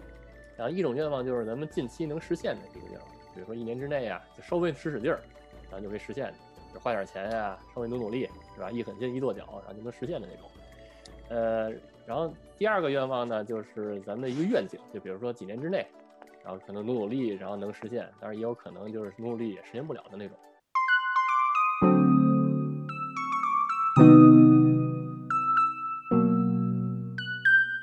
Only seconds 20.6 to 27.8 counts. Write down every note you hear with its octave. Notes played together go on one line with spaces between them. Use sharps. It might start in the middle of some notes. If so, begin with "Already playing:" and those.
C6
F#6
C6
D6
D#6
D3 F#3 A3 C4
E6
C#6
C#6
D6
E6
C3 D#3 F#3 B3 D#4 D#6
E6
E6
B2 F#3 A#3
F#6
G6